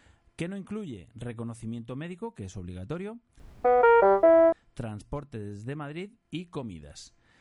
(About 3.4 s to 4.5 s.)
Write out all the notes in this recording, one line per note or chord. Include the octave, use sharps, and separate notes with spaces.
B3
A#4
G3
E4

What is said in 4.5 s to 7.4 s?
transporte desde Madrid y comidas.